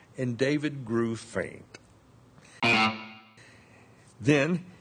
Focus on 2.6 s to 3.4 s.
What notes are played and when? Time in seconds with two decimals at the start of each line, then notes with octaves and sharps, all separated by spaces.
2.64 A#2
2.73 A2